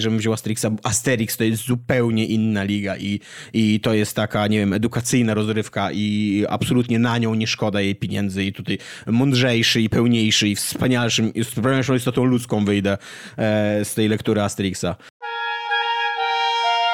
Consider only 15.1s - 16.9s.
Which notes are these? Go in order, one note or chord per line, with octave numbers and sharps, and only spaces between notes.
A#4 G#5
A#4 G#5
A#5
G#5
A#4 G5
F5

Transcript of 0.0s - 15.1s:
żebym wziął Asterixa. Asterix to jest zupełnie inna liga i, i to jest taka, nie wiem, edukacyjna rozrywka i absolutnie na nią nie szkoda jej pieniędzy i tutaj mądrzejszy i pełniejszy i wspanialszym, i wspanialszą istotą ludzką wyjdę e, z tej lektury Asterixa.